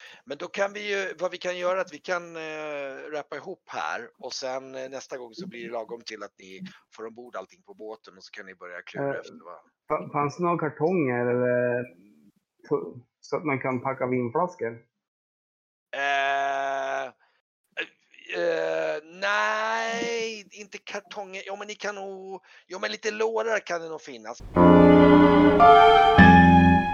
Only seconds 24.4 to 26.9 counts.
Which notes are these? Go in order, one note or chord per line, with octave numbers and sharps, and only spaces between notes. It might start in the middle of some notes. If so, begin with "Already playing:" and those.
F2 G#3 D4
A4 F5 G5 D6
F2 G3 G#5 G#6 A6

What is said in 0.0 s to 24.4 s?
Men då kan vi ju, vad vi kan göra är att vi kan eh, rappa ihop här och sen eh, nästa gång så blir det lagom till att ni får ombord allting på båten och så kan ni börja klura Eh. efter vad, Fa- Fanns det några kartonger eller så att man kan packa vinflaskor? Eh, eh, nej, inte kartonger. Jo, men ni kan nog. Jo, men lite lårar kan det nog finnas.